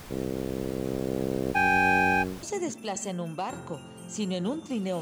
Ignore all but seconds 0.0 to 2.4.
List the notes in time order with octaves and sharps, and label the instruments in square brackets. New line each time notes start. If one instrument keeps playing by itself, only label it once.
[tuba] C2
[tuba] F#2 [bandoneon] G5 G#5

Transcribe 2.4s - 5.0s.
se desplaza en un barco, sino en un trineo